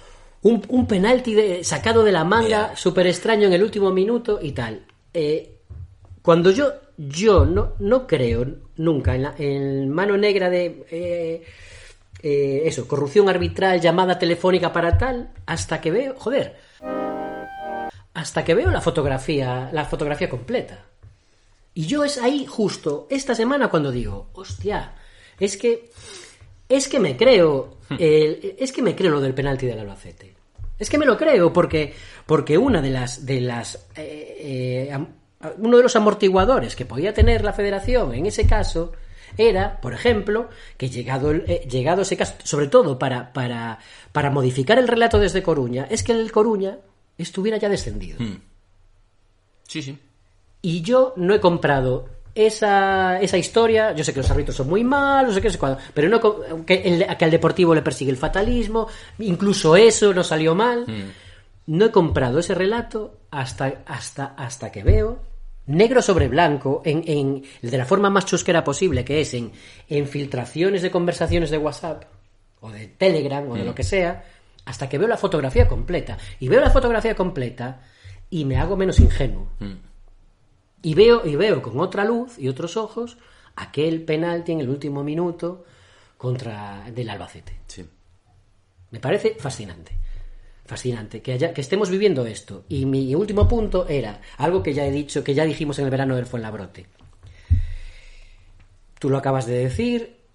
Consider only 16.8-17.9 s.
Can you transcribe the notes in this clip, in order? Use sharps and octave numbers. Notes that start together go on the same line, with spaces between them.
D3 G3 C4 D#4 D#5
G5
A#2 G3 A#3 D#4